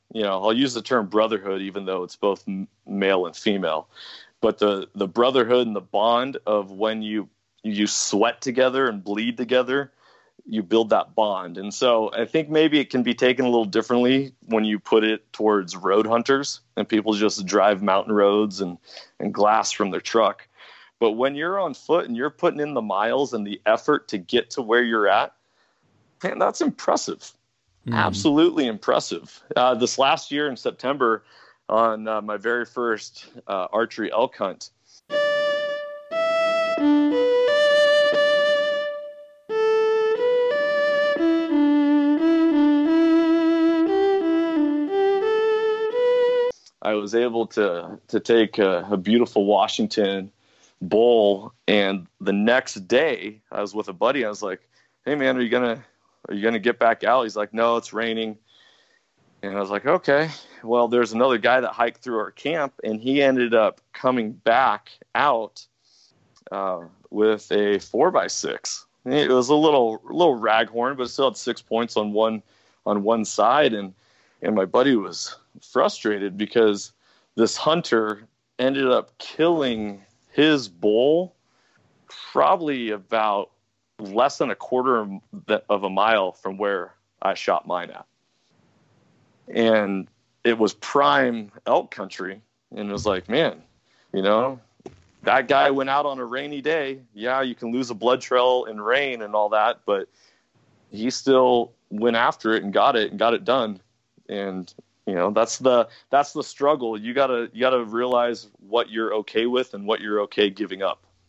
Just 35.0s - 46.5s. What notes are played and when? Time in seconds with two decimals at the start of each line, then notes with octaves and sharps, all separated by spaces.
35.12 D5
36.13 E5
36.81 D4
37.15 B4
37.48 D5
38.16 D5
39.51 A4
40.18 B4
40.52 D5
41.20 E4
41.53 D4
42.21 E4
42.54 D4
42.89 E4
43.90 G4
44.24 E4
44.57 D4
44.91 G4
45.24 A4
45.93 B4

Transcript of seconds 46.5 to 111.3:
I was able to to take a, a beautiful Washington bull, and the next day I was with a buddy. I was like, "Hey man, are you gonna are you gonna get back out?" He's like, "No, it's raining." And I was like, "Okay." Well, there's another guy that hiked through our camp, and he ended up coming back out uh, with a four by six. It was a little little raghorn, but it still had six points on one on one side, and and my buddy was frustrated because this hunter ended up killing his bull probably about less than a quarter of of a mile from where I shot mine at, and it was prime elk country, and it was like, man, you know, that guy went out on a rainy day. Yeah, you can lose a blood trail in rain and all that, but he still went after it and got it and got it done. And you know that's the that's the struggle. You gotta you gotta realize what you're okay with and what you're okay giving up.